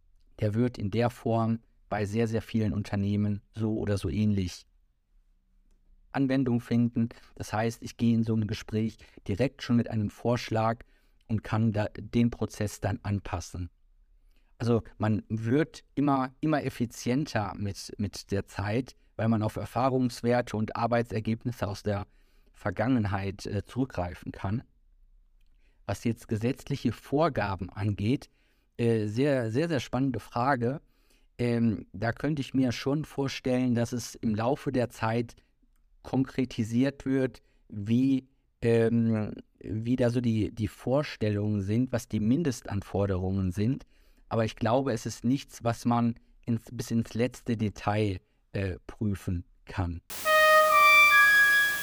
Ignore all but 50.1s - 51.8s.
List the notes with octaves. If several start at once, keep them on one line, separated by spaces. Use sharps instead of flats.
D#5
D6
G#6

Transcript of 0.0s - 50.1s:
der wird in der Form bei sehr, sehr vielen Unternehmen so oder so ähnlich Anwendung finden. Das heißt, ich gehe in so ein Gespräch direkt schon mit einem Vorschlag und kann den Prozess dann anpassen. Also man wird immer, immer effizienter mit, mit der Zeit, weil man auf Erfahrungswerte und Arbeitsergebnisse aus der Vergangenheit äh, zurückgreifen kann. Was jetzt gesetzliche Vorgaben angeht, äh, sehr, sehr, sehr spannende Frage. Ähm, da könnte ich mir schon vorstellen, dass es im Laufe der Zeit konkretisiert wird, wie, ähm, wie da so die, die Vorstellungen sind, was die Mindestanforderungen sind. Aber ich glaube, es ist nichts, was man ins, bis ins letzte Detail äh, prüfen kann.